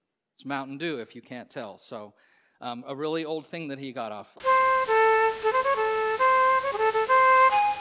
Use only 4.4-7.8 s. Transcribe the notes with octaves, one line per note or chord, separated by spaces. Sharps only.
C5
A4
A4
C5
C#5
A4
C5
C#5
G#4
A4
A4
C5
G#5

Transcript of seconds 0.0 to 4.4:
It's Mountain Dew, if you can't tell. So, um, a really old thing that he got off.